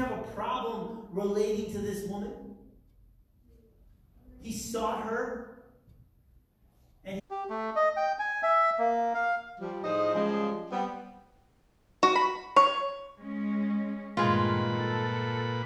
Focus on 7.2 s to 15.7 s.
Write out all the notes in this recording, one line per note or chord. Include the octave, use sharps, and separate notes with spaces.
G4
A3
D#5
G5
G#5
E5
A#3
F5
F3 G3
A2 F3 D#4 G#4 C5 D#5
C#3 F3 G3 G#3
G3 B3 C4
F#4
B5
C#5
G#3 C#4
G2 A#2 D#3 G#3 A3 F4 B4
A4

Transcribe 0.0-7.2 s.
have a problem relating to this woman. He sought her and